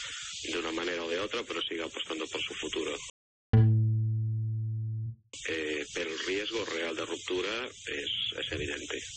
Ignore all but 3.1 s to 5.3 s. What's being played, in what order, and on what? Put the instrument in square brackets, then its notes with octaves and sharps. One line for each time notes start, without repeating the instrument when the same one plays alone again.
[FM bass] A2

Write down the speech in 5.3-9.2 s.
Eh, pero el riesgo real de ruptura es, es evidente,